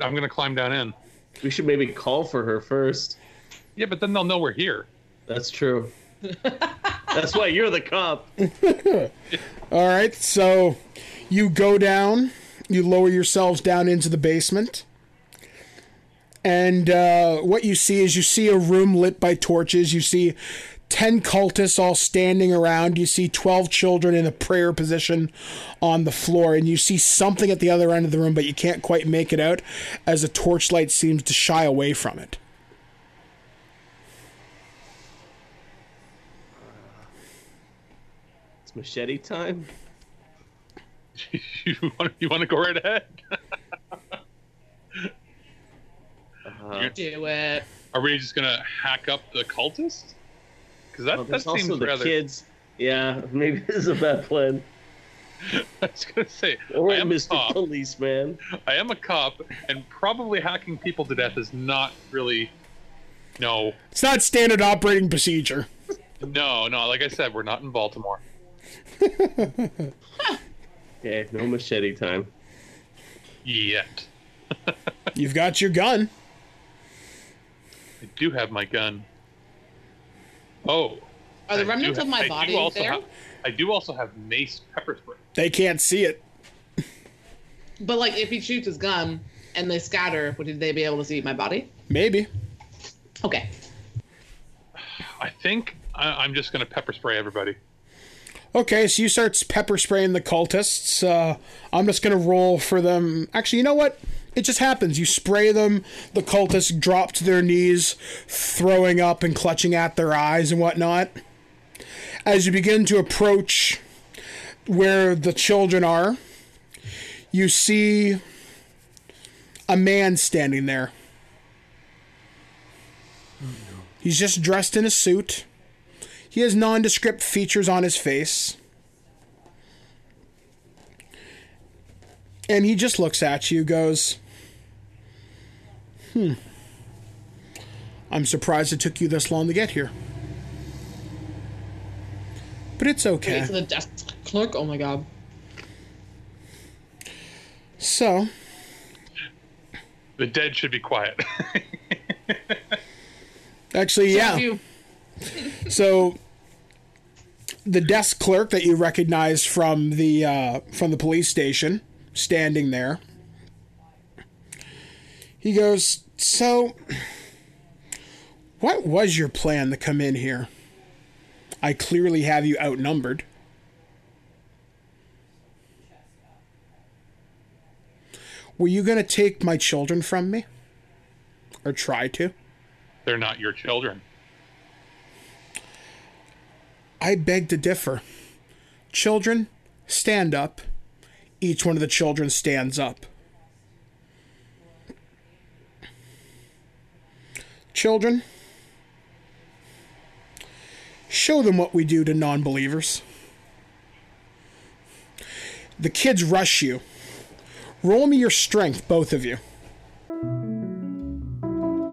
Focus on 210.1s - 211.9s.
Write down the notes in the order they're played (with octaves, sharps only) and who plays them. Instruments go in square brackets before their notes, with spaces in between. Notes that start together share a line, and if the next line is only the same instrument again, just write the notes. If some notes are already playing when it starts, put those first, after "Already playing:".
Already playing: [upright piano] E4
[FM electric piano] B2
A3
F#3
C#4
C#2
B2
[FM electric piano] F#3 [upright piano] E4
[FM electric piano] C#4 [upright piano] E4